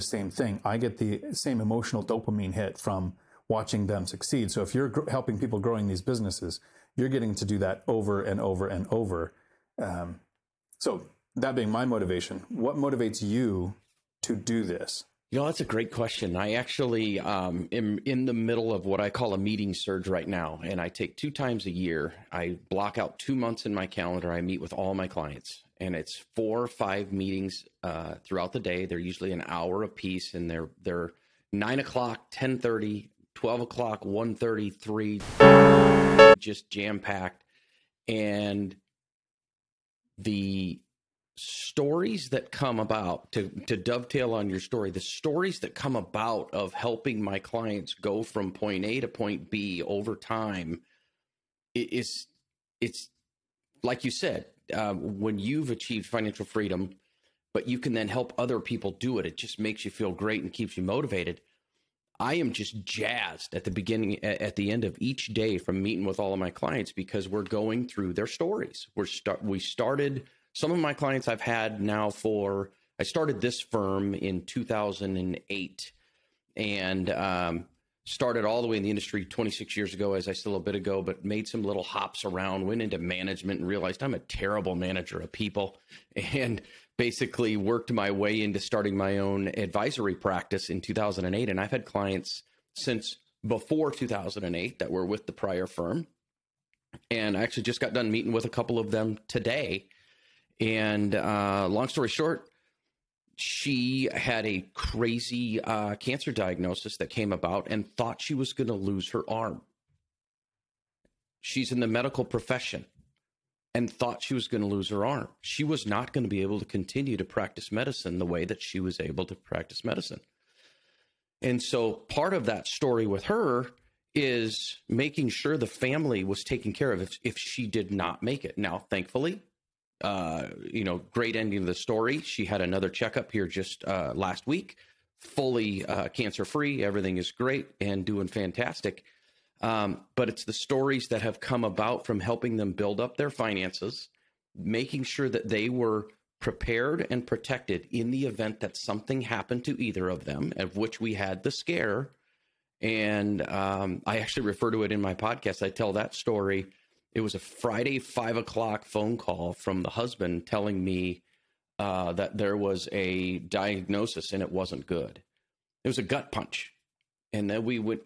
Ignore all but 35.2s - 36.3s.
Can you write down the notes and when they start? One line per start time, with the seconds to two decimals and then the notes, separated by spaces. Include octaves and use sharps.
35.40 C#2 C#3 G3 A4 C#5
36.19 A4 C#5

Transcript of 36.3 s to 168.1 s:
just jam packed. And the stories that come about to to dovetail on your story the stories that come about of helping my clients go from point A to point B over time is it's like you said uh, when you've achieved financial freedom but you can then help other people do it it just makes you feel great and keeps you motivated. I am just jazzed at the beginning at the end of each day from meeting with all of my clients because we're going through their stories. We're start we started some of my clients I've had now for, I started this firm in 2008 and um, started all the way in the industry 26 years ago, as I still a bit ago, but made some little hops around, went into management and realized I'm a terrible manager of people and basically worked my way into starting my own advisory practice in 2008. And I've had clients since before 2008 that were with the prior firm. And I actually just got done meeting with a couple of them today and uh, long story short, she had a crazy uh, cancer diagnosis that came about and thought she was going to lose her arm. She's in the medical profession and thought she was going to lose her arm. She was not going to be able to continue to practice medicine the way that she was able to practice medicine. And so part of that story with her is making sure the family was taken care of if, if she did not make it. Now, thankfully, uh, you know, great ending of the story. She had another checkup here just uh, last week, fully uh, cancer free. Everything is great and doing fantastic. Um, but it's the stories that have come about from helping them build up their finances, making sure that they were prepared and protected in the event that something happened to either of them, of which we had the scare. And um, I actually refer to it in my podcast. I tell that story it was a Friday five o'clock phone call from the husband telling me uh, that there was a diagnosis and it wasn't good. It was a gut punch. And then we went